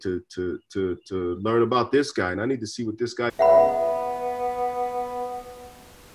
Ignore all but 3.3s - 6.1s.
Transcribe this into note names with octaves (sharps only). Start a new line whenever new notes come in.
C#2 E5 F#5 B5
B3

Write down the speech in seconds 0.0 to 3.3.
to to to to learn about this guy, and I need to see what this guy